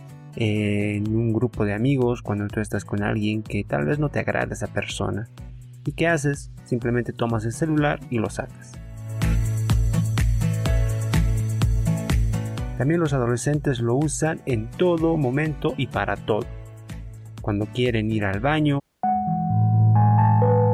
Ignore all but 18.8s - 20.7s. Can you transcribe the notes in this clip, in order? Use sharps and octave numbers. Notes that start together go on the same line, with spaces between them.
G#3 F#5
E3
A2
A2
G#3 G#5
E3 A5
A2 B4